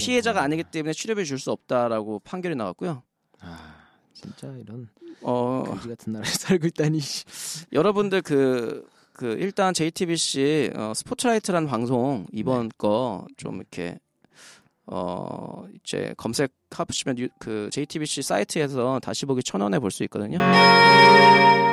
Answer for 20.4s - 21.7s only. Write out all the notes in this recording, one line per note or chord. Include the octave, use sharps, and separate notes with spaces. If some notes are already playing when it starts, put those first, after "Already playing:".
Already playing: C#3 F#3 A#3
A#4
C#3 G3 A#3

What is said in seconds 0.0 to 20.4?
피해자가 아. 아니기 때문에 치료비 줄수 없다라고 판결이 나왔고요. 아 진짜 이런 어 거지 같은 나라에 살고 있다니. 여러분들 그, 그, 일단 JTBC, 어, 스포트라이트라는 방송, 이번 거, 좀 이렇게, 어, 이제 검색하시면 유- 그 JTBC 사이트에서 다시 보기 천 원에 볼 수 있거든요.